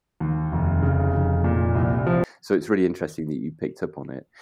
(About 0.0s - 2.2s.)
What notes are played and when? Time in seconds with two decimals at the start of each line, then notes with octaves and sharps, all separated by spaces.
0.20 D#2
0.52 F1
0.82 C#3
1.14 F1
1.44 A#2
1.75 C2
2.07 F3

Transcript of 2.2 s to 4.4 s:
So it's really interesting that you picked up on it.